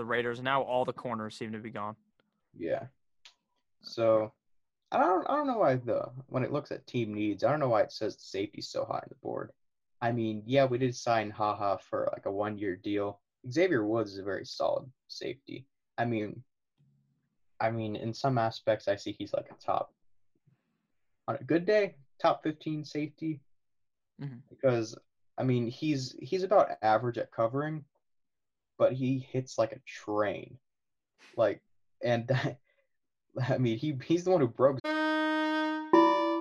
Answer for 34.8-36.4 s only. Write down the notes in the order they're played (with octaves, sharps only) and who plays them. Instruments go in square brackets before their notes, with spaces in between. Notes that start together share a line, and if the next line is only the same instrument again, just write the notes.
[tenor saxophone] D#4
[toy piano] E4 B5 [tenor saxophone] D5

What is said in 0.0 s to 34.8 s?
the Raiders, and now all the corners seem to be gone. Yeah. So I don't I don't know why the when it looks at team needs, I don't know why it says safety so high on the board. I mean, yeah, we did sign Ha Ha for like a one year deal. Xavier Woods is a very solid safety. I mean I mean in some aspects I see he's like a top on a good day, top fifteen safety. Mhm. Because I mean he's he's about average at covering, but he hits like a train. Like and that I mean, he he's the one who broke